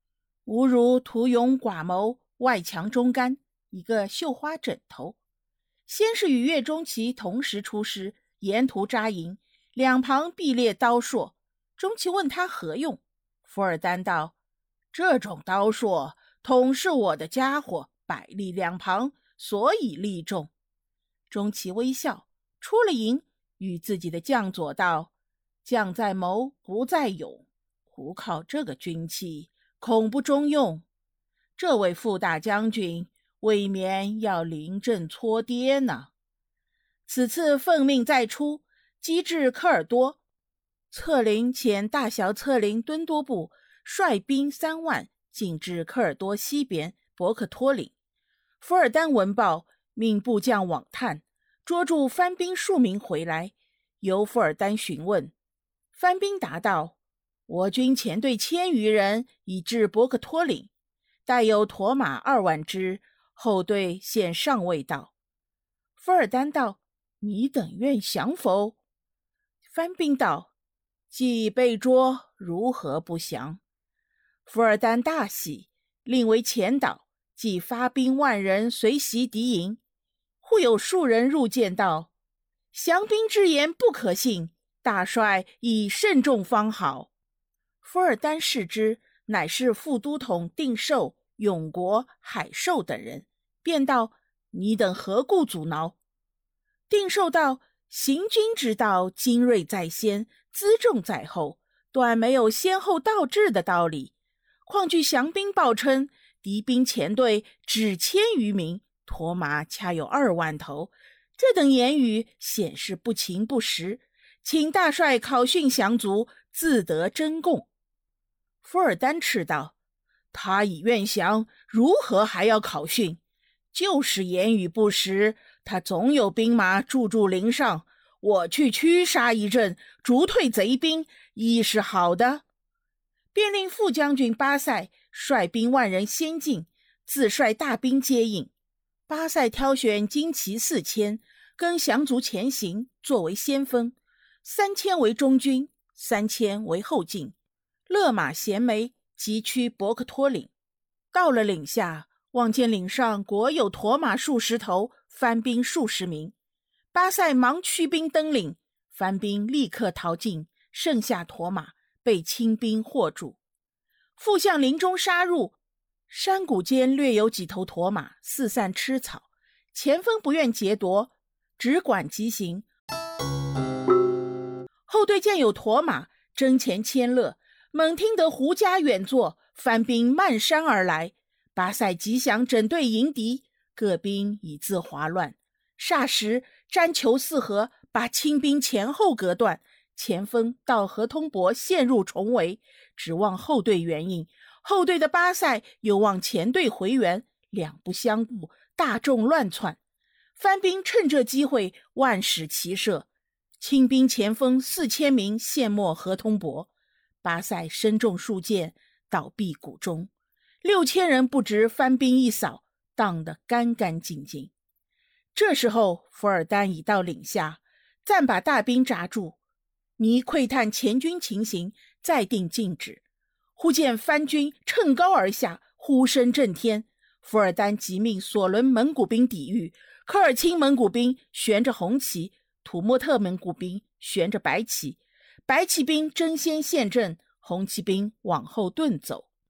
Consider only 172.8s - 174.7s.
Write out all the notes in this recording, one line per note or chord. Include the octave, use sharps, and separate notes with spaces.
E4 A5
C#2 B4 C#6
G#2 C3
F#4 G4 E6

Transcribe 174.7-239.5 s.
后队见有驼马争前牵勒，猛听得胡家远坐，番兵漫山而来。巴塞吉祥整队迎敌，各兵已自滑乱。霎时粘球四合，把清兵前后隔断，前锋到河通伯陷入重围，指望后队援应。后队的巴塞又望前队回援。两不相顾，大众乱窜，番兵趁这机会万矢齐射，清兵前锋四千名陷没河通伯，巴塞身中数箭，倒毙谷中，六千人不值番兵一扫，荡得干干净净。这时候，福尔丹已到岭下，暂把大兵扎住，拟窥探前军情形，再定禁止。忽见番军乘高而下，呼声震天。福尔丹急命索伦蒙古兵抵御，科尔沁蒙古兵悬着红旗，土默特蒙古兵悬着白旗，白旗兵争先陷阵，红旗兵往后遁走。